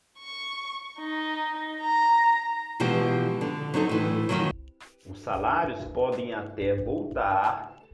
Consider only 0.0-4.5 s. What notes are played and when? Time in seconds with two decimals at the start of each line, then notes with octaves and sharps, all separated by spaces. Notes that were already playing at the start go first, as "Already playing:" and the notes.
0.19 C#6
0.99 D#4
1.81 A#5
2.80 B2 E3 F3 G#3 G4
3.41 D3
3.74 F#3 C4 D#4 A4
3.89 A2 E3
4.29 F#2 A#2 D#3 F3 F#3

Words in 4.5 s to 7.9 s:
Os salários podem até voltar,